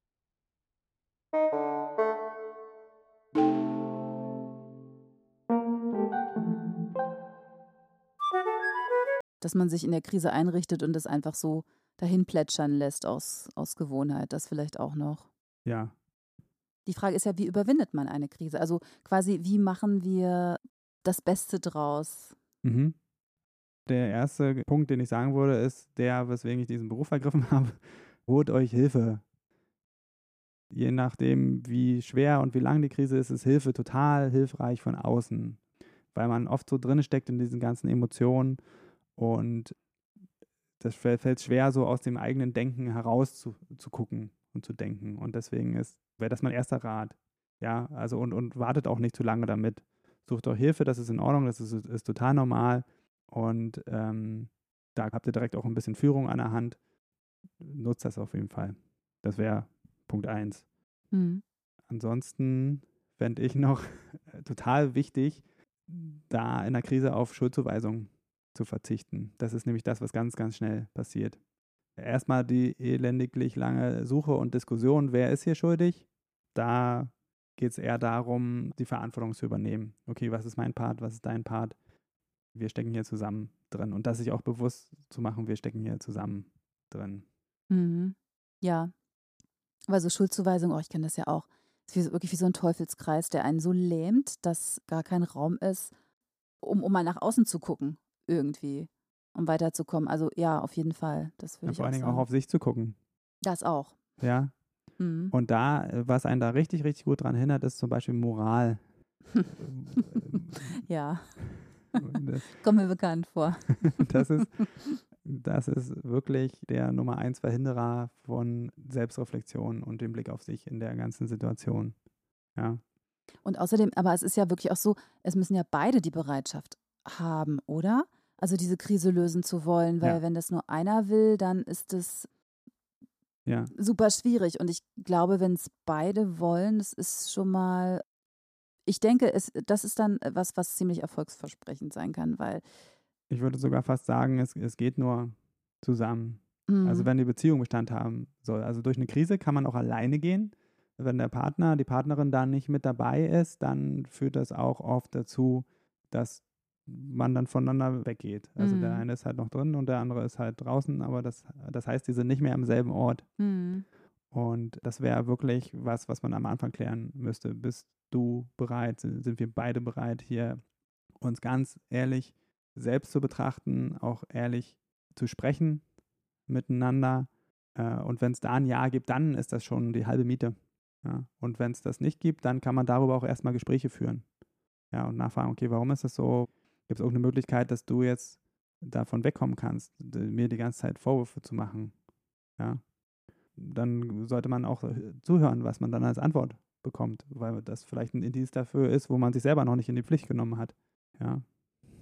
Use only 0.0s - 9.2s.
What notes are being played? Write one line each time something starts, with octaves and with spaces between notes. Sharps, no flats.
D#4
D3
A3
C3 A3 D#4 A4 G5
A#3 A#4
G#3 A#3 G4 A4
F#5 G5
E3 F3 A3
C5 G5
D6
F#4
A4
G#6
B5
B4
C#5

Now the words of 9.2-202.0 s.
dass man sich in der Krise einrichtet und es einfach so dahin plätschern lässt aus, aus Gewohnheit. Das vielleicht auch noch. Ja. Die Frage ist ja, wie überwindet man eine Krise? Also quasi, wie machen wir das Beste draus? Mhm. Der erste Punkt, den ich sagen würde, ist der, weswegen ich diesen Beruf ergriffen habe. Holt euch Hilfe je nachdem, wie schwer und wie lang die Krise ist, ist Hilfe total hilfreich von außen, weil man oft so drin steckt in diesen ganzen Emotionen und das fällt schwer, so aus dem eigenen Denken heraus zu, zu gucken und zu denken. Und deswegen ist, wäre das mein erster Rat. Ja, also und, und wartet auch nicht zu lange damit. Sucht euch Hilfe, das ist in Ordnung, das ist, ist total normal. Und ähm, da habt ihr direkt auch ein bisschen Führung an der Hand. Nutzt das auf jeden Fall. Das wäre Punkt 1. Mhm. Ansonsten fände ich noch total wichtig, da in der Krise auf Schuldzuweisungen zu verzichten. Das ist nämlich das, was ganz, ganz schnell passiert. Erstmal die elendiglich lange Suche und Diskussion, wer ist hier schuldig? Da geht es eher darum, die Verantwortung zu übernehmen. Okay, was ist mein Part, was ist dein Part? Wir stecken hier zusammen drin. Und das sich auch bewusst zu machen, wir stecken hier zusammen drin. Mhm. Ja, weil so Schuldzuweisung, oh, ich kenne das ja auch, ist wirklich wie so ein Teufelskreis, der einen so lähmt, dass gar kein Raum ist, um, um mal nach außen zu gucken, irgendwie, um weiterzukommen. Also ja, auf jeden Fall. Das würde ja, ich vor allen Dingen auch auf sich zu gucken. Das auch. Ja, Mhm. Und da, äh, was einen da richtig, richtig gut dran hindert, ist zum Beispiel Moral. Ja, kommt mir bekannt vor. das ist, das ist wirklich der Nummer eins Verhinderer von Selbstreflexion und dem Blick auf sich in der ganzen Situation. Ja, Und außerdem, aber es ist ja wirklich auch so, es müssen ja beide die Bereitschaft haben, oder? Also diese Krise lösen zu wollen, weil Ja. wenn das nur einer will, dann ist es ja, super schwierig. Und ich glaube, wenn es beide wollen, das ist schon mal, ich denke, es, das ist dann was, was ziemlich erfolgsversprechend sein kann, weil ich würde sogar fast sagen, es, es geht nur zusammen. mh, Also wenn die Beziehung Bestand haben soll. Also durch eine Krise kann man auch alleine gehen. Wenn der Partner, die Partnerin da nicht mit dabei ist, dann führt das auch oft dazu, dass man dann voneinander weggeht. Also Mhm. der eine ist halt noch drin und der andere ist halt draußen, aber das, das heißt, die sind nicht mehr am selben Ort. mh, Und das wäre wirklich was, was man am Anfang klären müsste. Bist du bereit? Sind sind wir beide bereit, hier uns ganz ehrlich selbst zu betrachten, auch ehrlich zu sprechen miteinander? Äh, Und wenn es da ein Ja gibt, dann ist das schon die halbe Miete. Ja? Und wenn es das nicht gibt, dann kann man darüber auch erstmal Gespräche führen. Ja, und nachfragen, okay, warum ist das so? Gibt es irgendeine Möglichkeit, dass du jetzt davon wegkommen kannst, mir die ganze Zeit Vorwürfe zu machen? Ja, dann sollte man auch äh, zuhören, was man dann als Antwort bekommt, weil das vielleicht ein Indiz dafür ist, wo man sich selber noch nicht in die Pflicht genommen hat. Ja.